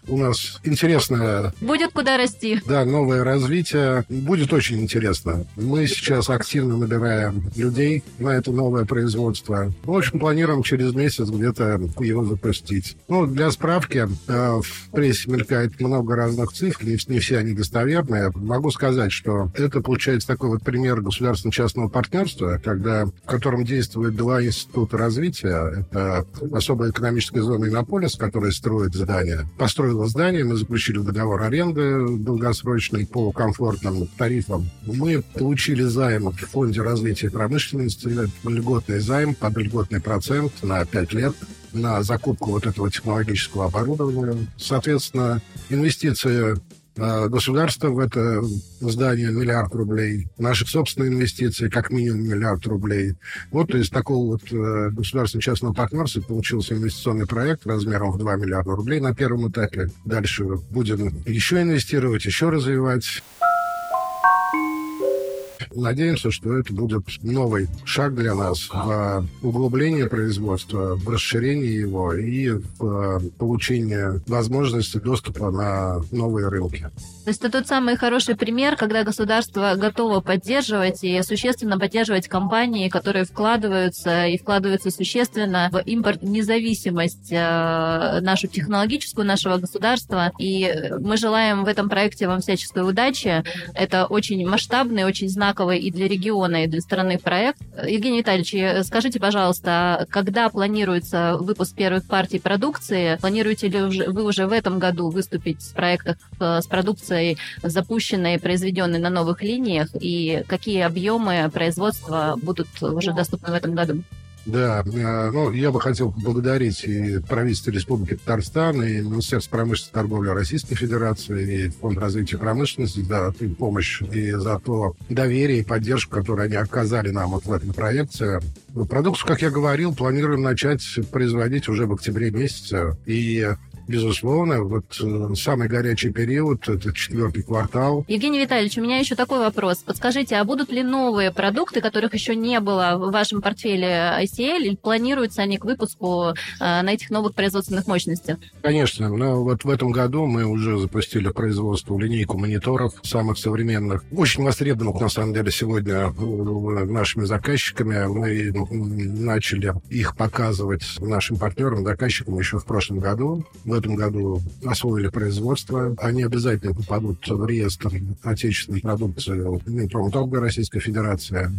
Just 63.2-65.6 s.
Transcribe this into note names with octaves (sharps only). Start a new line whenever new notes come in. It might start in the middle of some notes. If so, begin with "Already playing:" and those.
F5 E6 F6
E5 F#5 C6
F#5 A#5 C6 C#6 G6
D#4 C6 C#7
G4 C5 C#5